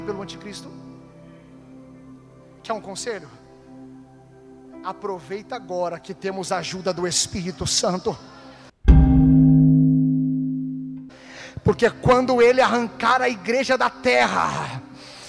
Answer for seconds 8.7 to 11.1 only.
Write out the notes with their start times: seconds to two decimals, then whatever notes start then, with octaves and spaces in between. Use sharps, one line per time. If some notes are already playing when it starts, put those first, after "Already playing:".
8.88 D#3 C4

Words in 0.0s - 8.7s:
pelo anticristo? Quer um conselho? Aproveita agora que temos a ajuda do Espírito Santo,